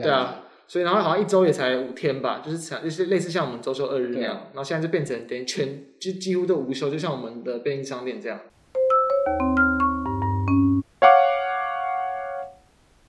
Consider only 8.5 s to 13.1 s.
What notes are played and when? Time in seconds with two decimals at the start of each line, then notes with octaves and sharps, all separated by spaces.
8.75 C5
8.90 E6
9.10 C#5
9.26 D#2
9.40 C4
9.57 F6
9.80 C#6
10.06 G2
10.22 G2
10.48 C#4
11.02 C#5 F5 F#5 D6